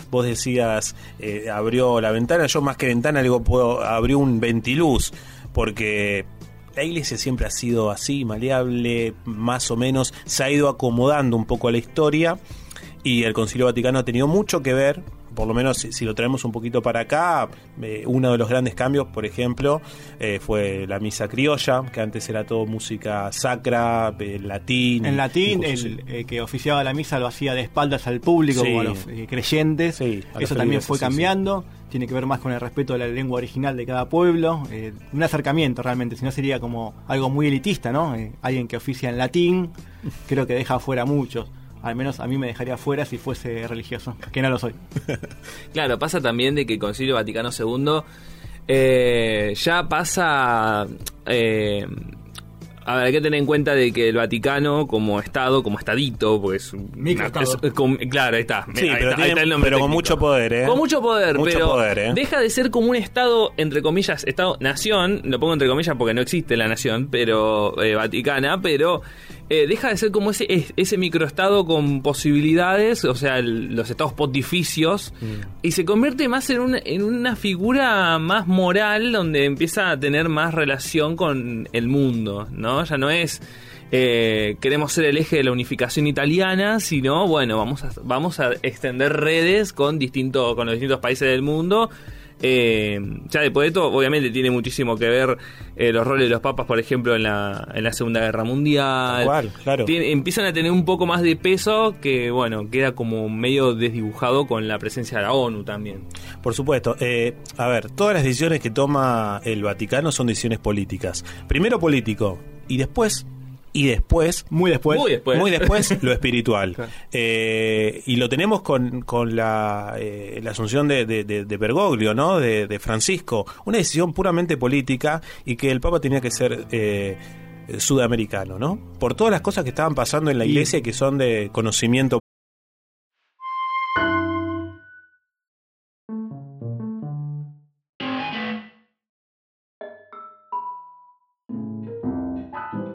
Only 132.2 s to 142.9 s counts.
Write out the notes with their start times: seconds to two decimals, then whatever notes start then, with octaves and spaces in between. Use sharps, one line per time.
133.40 C6
133.96 F#2 D4 E4 F#6
136.09 A3
136.31 C#3
136.61 A#2
136.80 A3
137.02 D3
138.01 C4 G#4
138.17 D#3 G#5
138.32 A3 B4
139.81 D#5
140.13 E6
140.52 B5
141.49 A2 C#3
141.87 A#4
142.03 C2 F2
142.53 G#5 A5 B5 D#6 E6 F#6
142.72 E3 G3 C5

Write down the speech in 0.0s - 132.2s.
Vos decías, abrió la ventana. Yo más que ventana, digo, abrió un ventiluz. Porque la iglesia siempre ha sido así, maleable, más o menos. Se ha ido acomodando un poco a la historia y el Concilio Vaticano ha tenido mucho que ver, por lo menos si, si lo traemos un poquito para acá, eh, uno de los grandes cambios, por ejemplo, eh, fue la misa criolla, que antes era todo música sacra, eh, latín. En latín, el eh, que oficiaba la misa lo hacía de espaldas al público, Sí. como a los creyentes. Sí, a los Eso también fue sí. cambiando. Tiene que ver más con el respeto de la lengua original de cada pueblo. un acercamiento realmente, si no sería como algo muy elitista, ¿no? Alguien que oficia en latín, creo que deja afuera a muchos. Al menos a mí me dejaría afuera si fuese religioso, que no lo soy. Claro, pasa también de que el Concilio Vaticano II eh, ya pasa... eh, a ver, hay que tener en cuenta de que el Vaticano como Estado, como Estadito, pues... Microestado. es- claro, ahí está. Sí, Ahí pero, está, ahí tiene- está el nombre pero con mucho poder, ¿eh? Con mucho poder, Mucho pero poder, ¿eh? deja de ser como un Estado, entre comillas, Estado-nación, lo pongo entre comillas porque no existe la nación, pero eh, vaticana, pero eh, deja de ser como ese, es- ese microestado con posibilidades, o sea, el- los estados pontificios, y se convierte más en una, en una figura más moral donde empieza a tener más relación con el mundo, ¿no? Ya no es... eh, queremos ser el eje de la unificación italiana, sino bueno, vamos a, vamos a extender redes con distinto, con los distintos países del mundo. Eh, ya después de esto, obviamente tiene muchísimo que ver eh, los roles de los papas, por ejemplo, en la, en la Segunda Guerra Mundial. Cual, claro. Empiezan a tener un poco más de peso que, bueno, queda como medio desdibujado con la presencia de la ONU también. Por supuesto. Eh, a ver, todas las decisiones que toma el Vaticano son decisiones políticas. Primero político y después y después Muy después. Muy después. muy después lo espiritual. Claro. Eh, y lo tenemos con, con la, eh, la asunción de, de, de- de Bergoglio, ¿no? De, Francisco. Una decisión puramente política y que el Papa tenía que ser eh, sudamericano, ¿no? Por todas las cosas que estaban pasando en la iglesia y que son de conocimiento